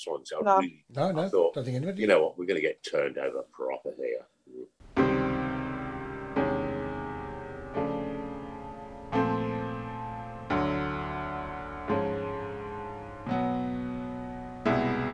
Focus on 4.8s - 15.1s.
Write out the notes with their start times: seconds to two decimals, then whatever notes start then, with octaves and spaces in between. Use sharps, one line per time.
4.97 C#2 C3 D#3 G3 C4
6.36 E2 C3 D#3 G#3 C#4
7.74 C#3 F3 A3 D4
9.12 A#2 F3 A3 C4
10.50 D2 D3 F#3
11.88 G#2 F3 G#3 C#4
13.27 B2 F#3 B3
14.65 C2 B2 G#3 B3 E4